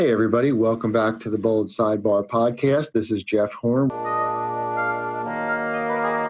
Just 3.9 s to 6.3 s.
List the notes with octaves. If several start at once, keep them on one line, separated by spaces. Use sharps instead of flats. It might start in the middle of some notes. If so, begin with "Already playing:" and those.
Already playing: A#2 G#3 D4
D#5
F5
D#3 F#3 A#3
F5
D#5
B4
G#4